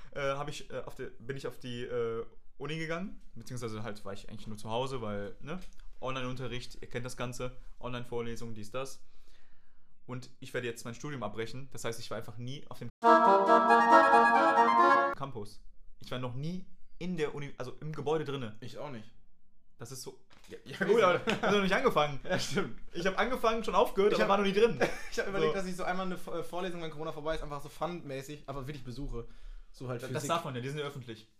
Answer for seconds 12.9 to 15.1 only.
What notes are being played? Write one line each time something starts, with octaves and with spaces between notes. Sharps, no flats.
A#3 E4
G3
A#3 E4
A#3 G#5
A#5
C#4 E4 A#5
G#5
A#3 G#5
G#5
C#4 E4 G5
G#5
A#3 A#5
C6
C#4 F4
C#5